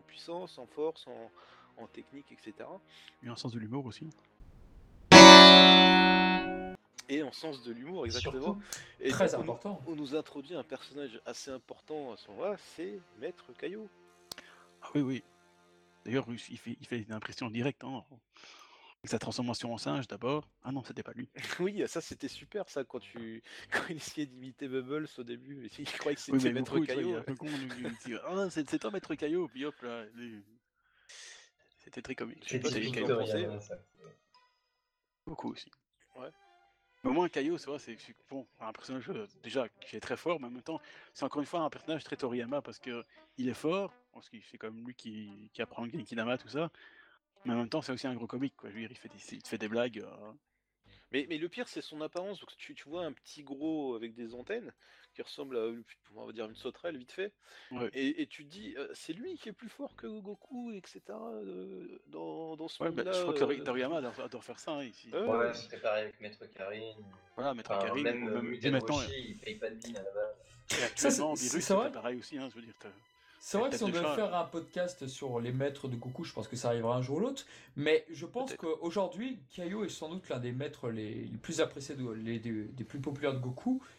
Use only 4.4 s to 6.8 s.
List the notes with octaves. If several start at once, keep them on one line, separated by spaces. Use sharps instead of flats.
F#3 C#4 E4 D5